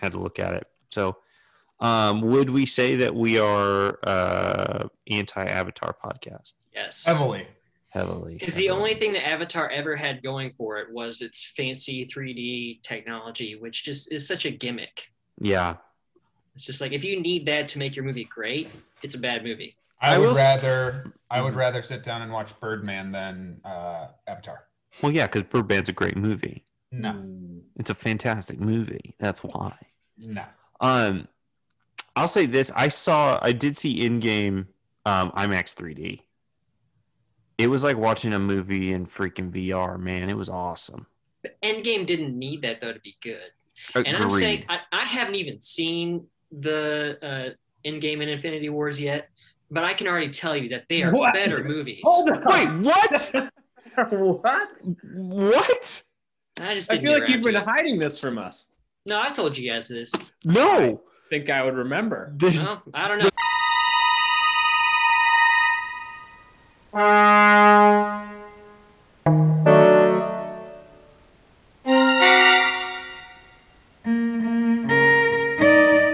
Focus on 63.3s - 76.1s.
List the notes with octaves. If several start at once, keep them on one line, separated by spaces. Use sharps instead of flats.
A#5 B5 D#6
G#3
D#3
F#3 A3 D4 D#5
C4 A#5 F6
F#4 D6 B6 C7
A#3
A#3
C#3 A#4
D#4 D5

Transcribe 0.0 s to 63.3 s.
had to look at it. So, um, would we say that we are uh, anti Avatar podcast Yes. Heavily. heavily? Because the only thing that Avatar ever had going for it was its fancy 3D technology, which just is such a gimmick. yeah, It's just like if you need that to make your movie great, it's a bad movie. I, I would rather I would Mhm. rather sit down and watch Birdman than uh, Avatar. well, yeah, because Birdman's a great movie. No. It's a fantastic movie. That's why. no. Um, I'll say this: I saw, I did see Endgame um, IMAX 3D. It was like watching a movie in freaking VR. Man, it was awesome. But Endgame didn't need that though to be good. Agreed. And I'm saying I, I haven't even seen the uh, Endgame and Infinity Wars yet, but I can already tell you that they are What? better movies. Hold on. Wait, what? what? what? I just I didn't feel like you've been it. hiding this from us. No, I told you guys this. No. Think I would remember. There's, Well, I don't know.